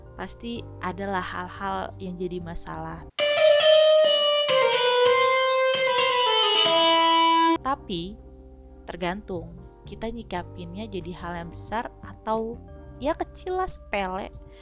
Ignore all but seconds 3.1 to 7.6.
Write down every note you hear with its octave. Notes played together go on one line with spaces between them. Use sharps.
D5
D#5
D5
D#5
D5
C5
A#4
B4
C5
C5
B4
C5
B4
A4
G#4
E4
E4